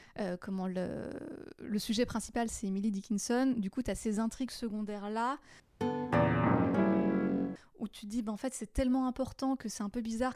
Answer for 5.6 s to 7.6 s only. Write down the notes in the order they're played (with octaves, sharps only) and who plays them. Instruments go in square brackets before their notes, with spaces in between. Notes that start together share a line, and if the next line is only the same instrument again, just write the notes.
[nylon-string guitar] D3 B3 A4
[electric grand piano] E2 D5 [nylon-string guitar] A#2 C#3
[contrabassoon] F#1 [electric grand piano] F2 G#2
[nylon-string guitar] G3 [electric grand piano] C#4 E4